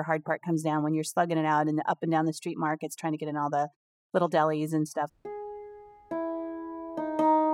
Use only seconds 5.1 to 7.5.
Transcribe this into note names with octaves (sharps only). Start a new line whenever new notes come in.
G#4
E4
D#4
D#4